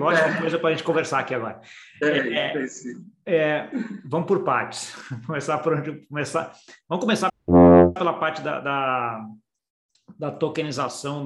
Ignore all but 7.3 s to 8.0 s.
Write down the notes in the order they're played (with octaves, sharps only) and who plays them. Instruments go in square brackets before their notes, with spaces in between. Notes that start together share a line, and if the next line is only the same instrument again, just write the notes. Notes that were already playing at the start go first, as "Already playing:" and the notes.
[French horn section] F2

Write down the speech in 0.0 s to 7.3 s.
lógica coisa para a gente conversar aqui agora. É, é, é, é vamos por partes. começar por onde começar. Vamos começar